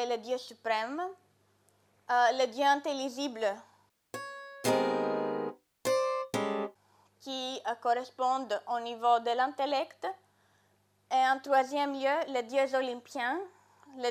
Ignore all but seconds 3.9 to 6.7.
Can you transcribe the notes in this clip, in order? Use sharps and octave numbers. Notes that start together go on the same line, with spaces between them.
C#5
D#2 D#3 G#3 B3 C4 A#4
C5 D5
G3 G#3 C#4 A4